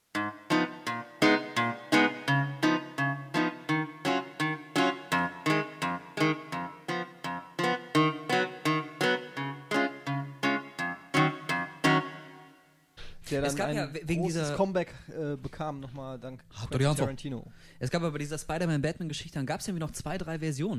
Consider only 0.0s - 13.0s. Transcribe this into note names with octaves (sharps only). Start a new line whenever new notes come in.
G#2
F3 B3 D#4
A#2
G#3 B3 D#4
A#2
G#3 B3 D#4
C#3
F3 B3 D#4
C#3
F3 B3 D#4
D#3
F#3 C#4 F4
D#3
F#3 C#4 F4
F2
D#3 G#3
F2
D#3 G#3
F2
F3 B3
F2
F3 B3
D#3
F#3 B3
D#3
F#3 B3
C#3
G#3 C#4 F4
C#3
G#3 C#4 F4
F2
D#3 F#3 C#4
F2
D#3 F#3 C#4